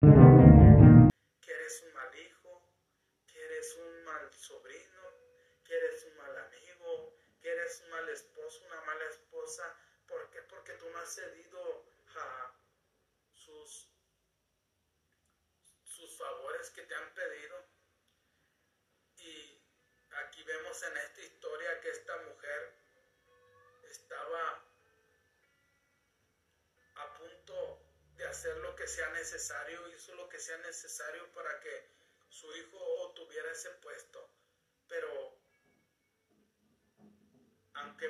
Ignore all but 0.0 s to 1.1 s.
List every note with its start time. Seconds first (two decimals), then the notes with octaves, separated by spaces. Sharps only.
0.03 D3 G#3
0.15 C3 D#3 F3 B3
0.38 F#1 D2 D#3 A#3
0.55 G#1 D2 D3
0.78 B1 A#2 D#3 A#3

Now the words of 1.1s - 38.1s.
que eres un mal hijo, que eres un mal sobrino, que eres un mal amigo, que eres un mal esposo, una mala esposa. ¿Por qué? Porque tú no has cedido a sus, sus favores que te han pedido. Y aquí vemos en esta historia que esta mujer estaba de hacer lo que sea necesario, hizo lo que sea necesario para que su hijo obtuviera ese puesto. Pero aunque